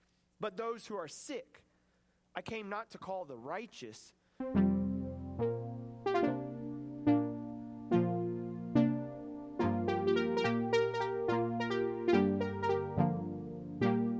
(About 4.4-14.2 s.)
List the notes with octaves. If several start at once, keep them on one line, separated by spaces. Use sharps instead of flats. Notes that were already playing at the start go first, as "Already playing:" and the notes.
Already playing: C4
F2 C3 G3
A#2 A#3
G4
F4
C3 A#3 D4
A#2 A#3 D4
A#2 F3 A#3 F4
C3 A#3 D4
G2 F3 A#3 F4
G4
G4
A#4
A#4
A#2 A#3 G4
A#4
A#4
G4
A#2 A#3 F4
A#4
G4
F4
G2 D3 G3 A#3 G4
A#4
A#4
G4
G2 D3 F3 A#3
A#2 G3 A#3 G4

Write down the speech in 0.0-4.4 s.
but those who are sick. I came not to call the righteous,